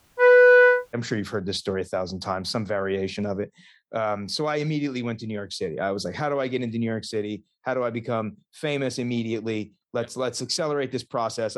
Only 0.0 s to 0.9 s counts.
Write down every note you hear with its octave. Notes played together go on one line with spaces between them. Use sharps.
B4